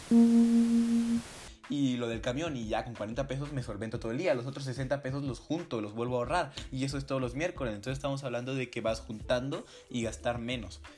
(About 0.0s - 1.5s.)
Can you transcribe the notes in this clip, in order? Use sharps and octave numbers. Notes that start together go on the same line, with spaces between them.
A#3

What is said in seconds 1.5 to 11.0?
Y lo del camión, y ya con 40 pesos me solvento todo el día. Los otros 60 pesos los junto, los vuelvo a ahorrar. Y eso es todos los miércoles. Entonces estamos hablando de que vas juntando y gastar menos.